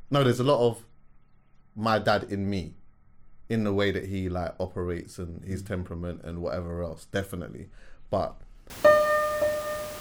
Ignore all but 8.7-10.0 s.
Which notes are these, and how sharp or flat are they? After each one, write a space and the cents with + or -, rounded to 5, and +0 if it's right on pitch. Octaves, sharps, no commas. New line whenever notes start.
D5 +45
D5 +45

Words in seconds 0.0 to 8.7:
No, there's a lot of my dad in me, in the way that he like operates and his Mm. temperament and whatever else. Definitely, but